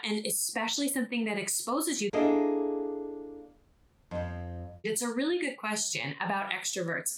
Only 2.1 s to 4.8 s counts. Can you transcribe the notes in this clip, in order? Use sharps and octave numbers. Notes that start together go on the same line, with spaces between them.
A#3 D4 E4 G#4 A4 D#5
F2 C4